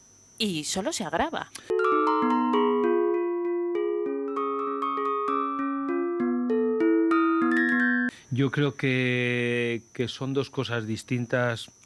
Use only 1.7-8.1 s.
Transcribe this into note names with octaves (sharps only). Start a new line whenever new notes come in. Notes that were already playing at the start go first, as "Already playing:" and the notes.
Already playing: F#4 A4
F6
D6 E6
D#4
A#5 C6
B3
A#5 C6
G#4 B5 C#6
F4
F4
F4
G#4
C#4
E6
G#4 C#6 D#6
D6 E6
C#4
C#6 D#6
G#4
C#6 D#6
C#4 D6 E6
C#4
F4
B3
A4
E4
E4 D#6 F6
B3
A6
G#6 A#6
B3 G#6
G6 A6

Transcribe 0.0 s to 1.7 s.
y solo se agrava.